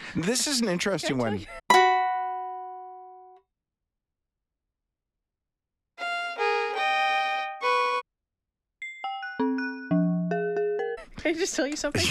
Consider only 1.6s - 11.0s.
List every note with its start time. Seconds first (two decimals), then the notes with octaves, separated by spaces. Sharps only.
1.70 F#4 B5
5.99 F5
6.38 G#4 A#4
6.75 D#5 G5
7.62 B4 C#6
8.82 C7
9.04 G5
9.23 F#6
9.40 C4
9.58 F#6
9.91 F3
10.31 G#4
10.56 G#4
10.79 A#4